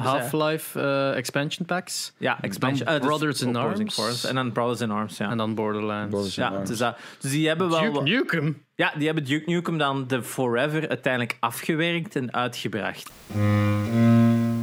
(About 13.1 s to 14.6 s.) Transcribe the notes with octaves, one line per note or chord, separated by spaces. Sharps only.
G#2
A#2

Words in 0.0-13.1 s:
Half-Life eh, expansion packs. Ja, expansion. Eh, dus Brothers in Arms. Force. En dan Brothers in Arms, ja. En dan Borderlands. Brothers in ja, Arms. dus, dat, dus die hebben wel... Duke Nukem. Ja, die hebben Duke Nukem dan de Forever uiteindelijk afgewerkt en uitgebracht.